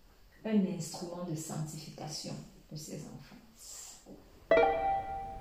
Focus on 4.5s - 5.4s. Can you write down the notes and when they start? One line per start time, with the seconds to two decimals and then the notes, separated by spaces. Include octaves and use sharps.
4.51 E5
4.57 A#4
4.63 G5